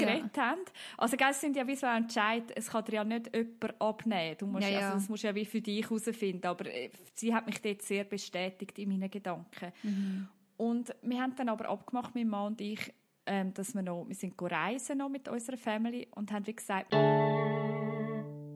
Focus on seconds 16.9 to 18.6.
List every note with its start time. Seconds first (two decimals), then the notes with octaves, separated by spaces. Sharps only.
16.92 D3 A3 G#4 E5 G#5